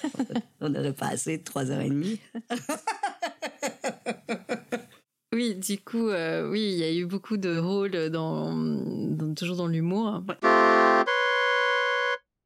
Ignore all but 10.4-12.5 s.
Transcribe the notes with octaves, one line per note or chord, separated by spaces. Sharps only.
A3 C4 F4 G4
B4 C#5 C6